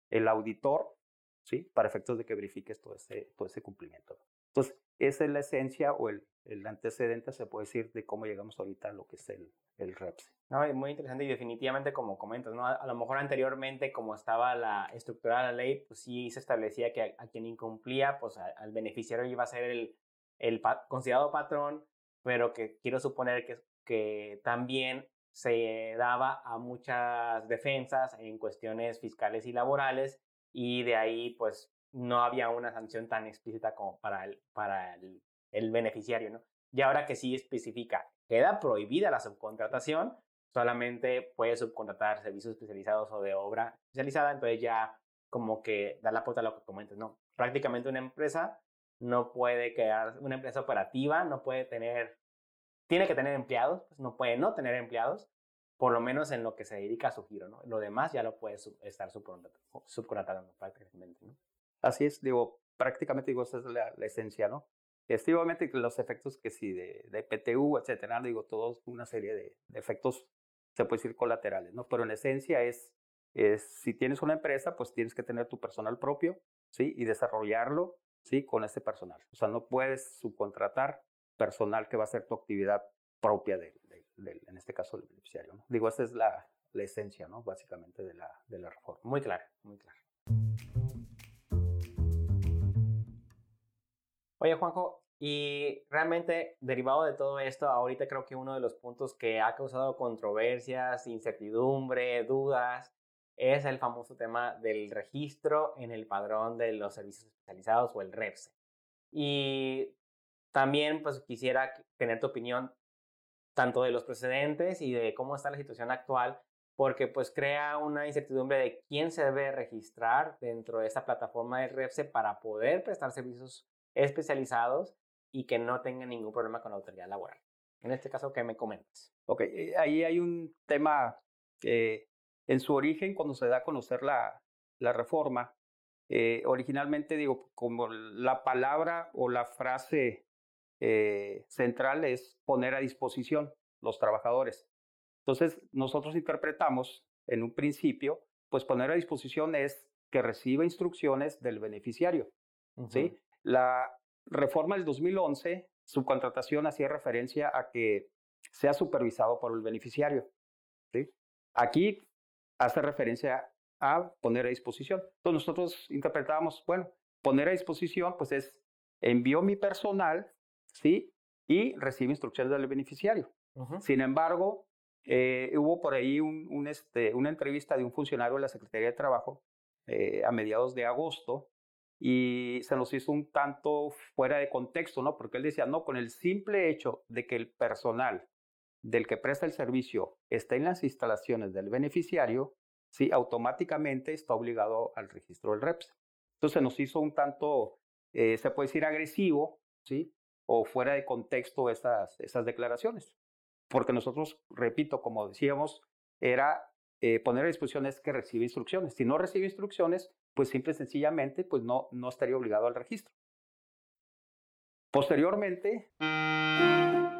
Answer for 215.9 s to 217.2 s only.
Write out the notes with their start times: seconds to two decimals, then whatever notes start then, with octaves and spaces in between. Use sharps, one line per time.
216.02 D#3
216.58 F4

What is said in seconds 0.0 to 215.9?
el auditor, ¿sí? Para efectos de que verifiques todo ese, todo ese cumplimiento. Entonces, esa es la esencia o el, antecedente, se puede decir, de cómo llegamos ahorita a lo que es el, el. No, muy interesante y definitivamente como comentas, ¿no? A, lo mejor anteriormente como estaba la estructura de la ley, pues sí se establecía que a, quien incumplía, pues al beneficiario iba a ser el, el considerado patrón, pero que quiero suponer que, que también se daba a muchas defensas en cuestiones fiscales y laborales y de ahí pues no había una sanción tan explícita como para el, para el, el beneficiario, ¿no? Y ahora que sí especifica, queda prohibida la subcontratación, solamente puede subcontratar servicios especializados o de obra especializada, entonces ya como que da la pauta a lo que comentas, ¿no? Prácticamente una empresa no puede quedar, una empresa operativa no puede tener, tiene que tener empleados, pues no puede no tener empleados, por lo menos en lo que se dedica a su giro, ¿no? Lo demás ya lo puede estar subcontratando prácticamente, ¿no? Así es, digo, prácticamente digo, esa es la, esencia, ¿no? Efectivamente, los efectos que sí, de, de PTU, etcétera, digo, todos una serie de, de efectos se puede decir colaterales, ¿no? Pero en esencia es, es, si tienes una empresa, pues tienes que tener tu personal propio, ¿sí? Y desarrollarlo, ¿sí? Con ese personal. O sea, no puedes subcontratar personal que va a hacer tu actividad propia del, en este caso, del beneficiario, ¿no? Digo, esa es la, la esencia, ¿no? Básicamente de la, de la reforma. Muy claro, muy claro. Oye, Juanjo, y realmente, derivado de todo esto, ahorita creo que uno de los puntos que ha causado controversias, incertidumbre, dudas, es el famoso tema del registro en el padrón de los servicios especializados o el REPSE. Y también, pues quisiera tener tu opinión tanto de los precedentes y de cómo está la situación actual, porque pues crea una incertidumbre de quién se debe registrar dentro de esta plataforma del REPSE para poder prestar servicios especializados y que no tenga ningún problema con la autoridad laboral. En este caso, ¿qué me comentas? Ok, eh, ahí hay un tema eh, en su origen, cuando se da a conocer la, la reforma, eh, originalmente digo, como la palabra o la frase central es poner a disposición los trabajadores. Entonces, nosotros interpretamos en un principio, pues poner a disposición es que reciba instrucciones del beneficiario. ¿sí? La, reforma del 2011, subcontratación hacía referencia a que sea supervisado por el beneficiario. ¿sí? Aquí hace referencia a poner a disposición. Entonces nosotros interpretábamos, bueno, poner a disposición pues es envío mi personal, ¿sí? Y recibe instrucciones del beneficiario. Sin embargo, eh, hubo por ahí un, este, una entrevista de un funcionario de la Secretaría de Trabajo eh, a mediados de agosto y se nos hizo un tanto fuera de contexto, ¿no? Porque él decía, no, con el simple hecho de que el personal del que presta el servicio está en las instalaciones del beneficiario, sí, automáticamente está obligado al registro del REPS. Entonces se nos hizo un tanto, eh, se puede decir, agresivo, ¿sí? O fuera de contexto esas declaraciones. Porque nosotros, repito, como decíamos, era eh, poner a disposición es que recibe instrucciones. Si no recibe instrucciones, pues simple y sencillamente pues no, no estaría obligado al registro. Posteriormente,